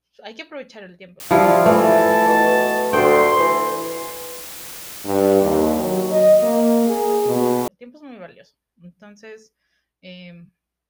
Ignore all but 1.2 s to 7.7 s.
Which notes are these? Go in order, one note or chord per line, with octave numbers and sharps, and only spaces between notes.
F3 G3 E4 F5
E3 A3 A5
B2
D2 C5 G5 C6
E3
G2
D#2
F#3
D#5
A#3
G#4
B2